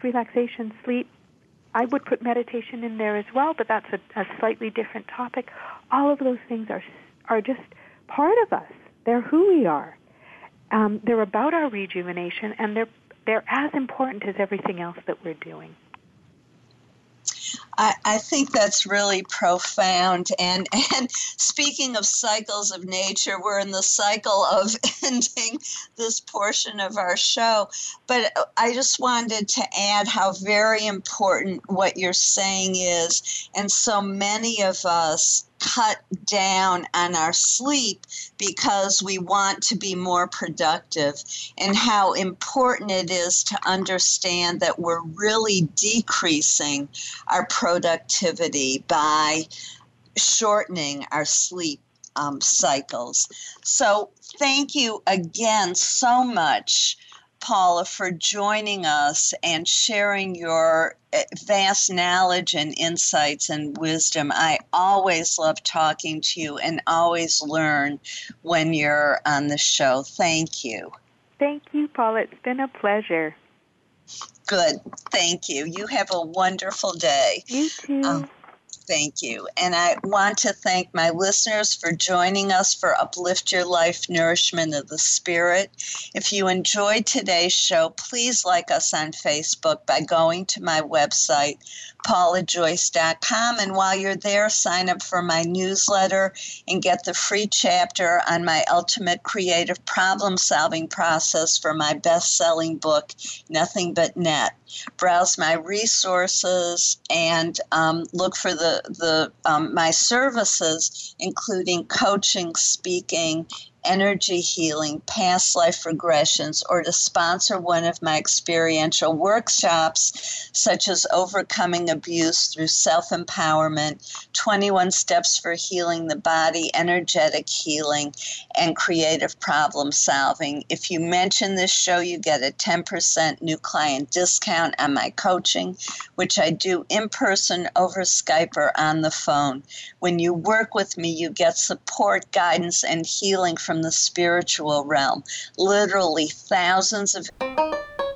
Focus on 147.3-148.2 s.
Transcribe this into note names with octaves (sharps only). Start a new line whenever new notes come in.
C4
D#4
D5
C#5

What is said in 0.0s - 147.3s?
relaxation, sleep, I would put meditation in there as well, but that's a, a slightly different topic. All of those things are are just part of us. They're who we are. Um, they're about our rejuvenation, and they're they're as important as everything else that we're doing. I, I, think that's really profound. And and speaking of cycles of nature, we're in the cycle of ending this portion of our show. But I just wanted to add how very important what you're saying is. And so many of us cut down on our sleep because we want to be more productive, and how important it is to understand that we're really decreasing our productivity by shortening our sleep um, cycles. So, thank you again so much Paula, for joining us and sharing your eh, vast knowledge and insights and wisdom. I always love talking to you and always learn when you're on the show. Thank you. Thank you, Paula. It's been a pleasure. Good. Thank you. You have a wonderful day. You too. Um, Thank you. And I want to thank my listeners for joining us for Uplift Your Life Nourishment of the Spirit. If you enjoyed today's show, please like us on Facebook by going to my website, paulajoyce.com. And while you're there, sign up for my newsletter and get the free chapter on my ultimate creative problem solving process for my best selling book, Nothing But Net. Browse my resources and um, look for the, the um, my services, including coaching, speaking, energy healing, past life regressions, or to sponsor one of my experiential workshops, such as overcoming abuse through self empowerment, 21 steps for healing the body, energetic healing, and creative problem solving. If you mention this show, you get a 10% new client discount on my coaching, which I do in person over Skype or on the phone. When you work with me, you get support, guidance, and healing from the spiritual realm. Literally thousands of